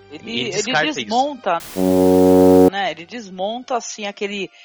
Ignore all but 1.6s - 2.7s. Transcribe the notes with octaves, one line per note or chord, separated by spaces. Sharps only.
F#2